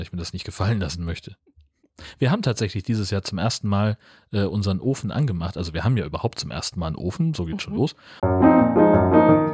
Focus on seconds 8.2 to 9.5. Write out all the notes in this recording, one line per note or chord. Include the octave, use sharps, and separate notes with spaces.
F#2
F3 C4 D#4
A#2
F3 G#3 D#4
F#2
F3 A#3 D#4
D#3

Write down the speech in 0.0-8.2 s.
ich mir das nicht gefallen lassen möchte. Wir haben tatsächlich dieses Jahr zum ersten Mal äh, unseren Ofen angemacht. Also wir haben ja überhaupt zum ersten Mal einen Ofen, so geht schon los.